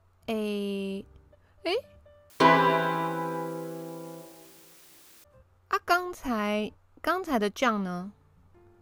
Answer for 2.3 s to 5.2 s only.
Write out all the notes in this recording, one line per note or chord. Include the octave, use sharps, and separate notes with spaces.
E3 C4 C#4 E4 G4 B4